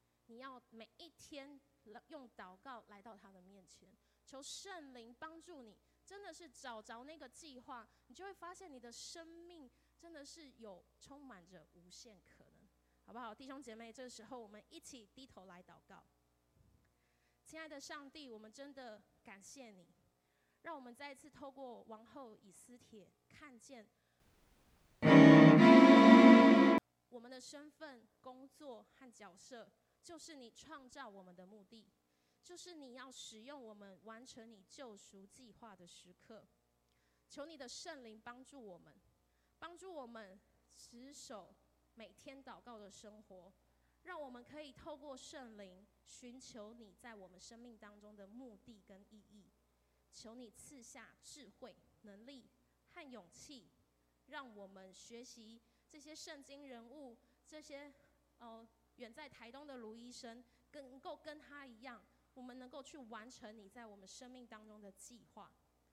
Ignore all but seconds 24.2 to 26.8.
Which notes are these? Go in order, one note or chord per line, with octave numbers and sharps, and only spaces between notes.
D#3 E3 G3 A3 C#4 D4
G#3 A#3 C4 C#4 E4 F4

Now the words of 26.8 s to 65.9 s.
我们的身份、工作和角色，就是你创造我们的目的，就是你要使用我们完成你救赎计划的时刻。求你的圣灵帮助我们，帮助我们持守每天祷告的生活，让我们可以透过圣灵寻求你在我们生命当中的目的跟意义。求你赐下智慧、能力。和勇气，让我们学习这些圣经人物，这些呃远在台东的卢医生，跟能够跟他一样，我们能够去完成你在我们生命当中的计划，